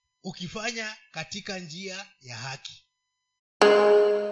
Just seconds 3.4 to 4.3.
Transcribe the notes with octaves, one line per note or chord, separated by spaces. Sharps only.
G#3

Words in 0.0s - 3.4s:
ukifanya katika njia ya haki.